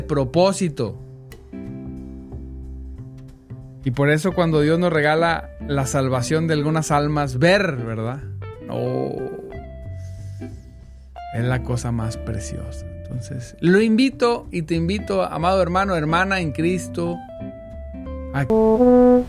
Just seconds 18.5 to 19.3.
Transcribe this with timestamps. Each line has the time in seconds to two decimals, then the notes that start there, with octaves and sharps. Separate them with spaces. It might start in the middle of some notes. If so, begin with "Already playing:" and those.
Already playing: A3
18.77 B3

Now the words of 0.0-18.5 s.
propósito. Y por eso cuando Dios nos regala la salvación de algunas almas, ver, ¿verdad? Oh, es la cosa más preciosa. Entonces, lo invito y te invito, amado hermano, hermana en Cristo, a